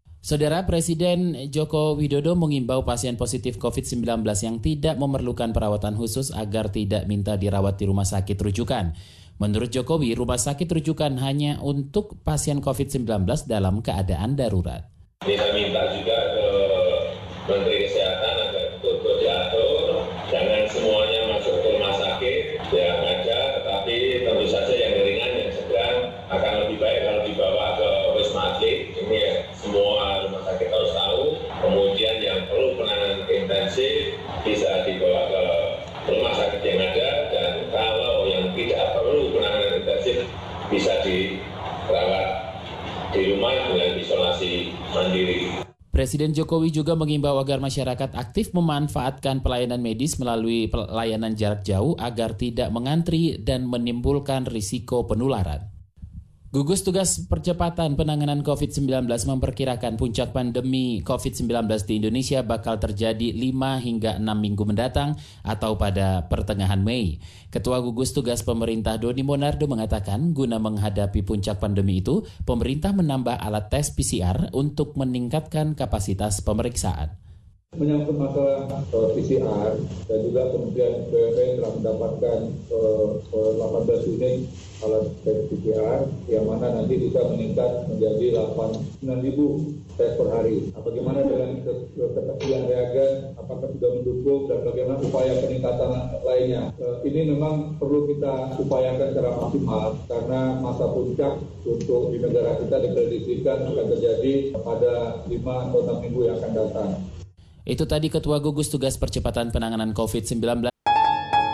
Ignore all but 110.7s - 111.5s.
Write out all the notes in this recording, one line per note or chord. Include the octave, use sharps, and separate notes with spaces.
G#5
A5
G#5
G#5